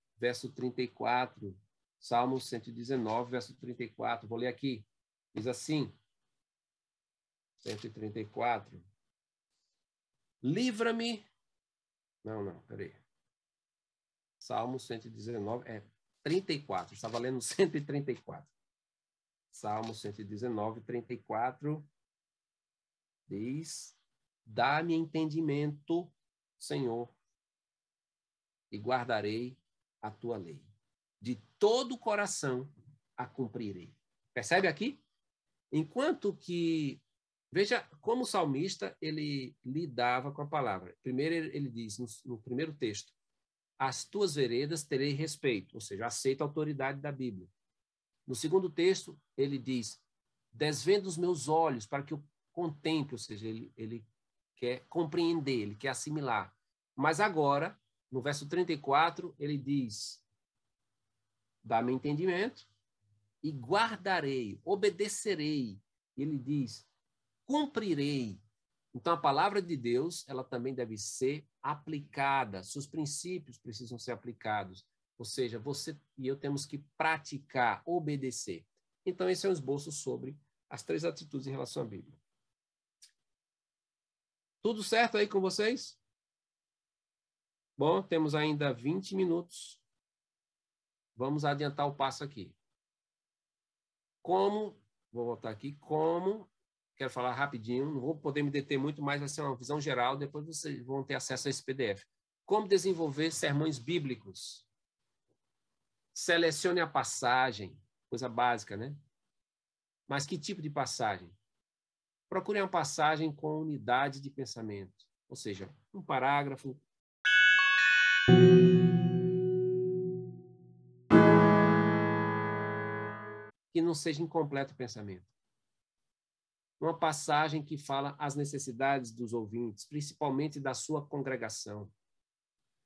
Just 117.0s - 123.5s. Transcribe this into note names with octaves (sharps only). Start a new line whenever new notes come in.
F#6 G#6 C#7 E7 F#7 G7
C#6
C#6 A6 A#6 D#7 F#7
G6 F#7
B2 E3 F3 F#4
A2 E3 G#3